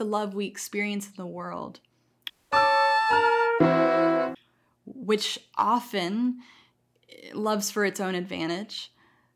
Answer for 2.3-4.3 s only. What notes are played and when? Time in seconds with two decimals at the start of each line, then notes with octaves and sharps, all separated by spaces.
2.53 C#5 A5 D6 E6
3.11 A#4 A#5 F6
3.60 E3 C4 E4 F#4 C5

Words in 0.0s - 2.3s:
love we experience in the world,